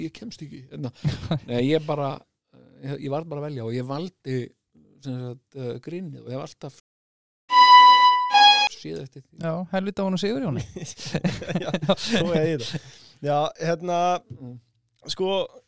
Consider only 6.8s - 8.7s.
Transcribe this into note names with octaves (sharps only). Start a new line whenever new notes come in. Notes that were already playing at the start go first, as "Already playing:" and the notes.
B5
G#5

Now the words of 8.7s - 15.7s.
séð eftir því já, helvita hún og Sigur Jóni Já, er ég það Já, hérna Mm. Sko,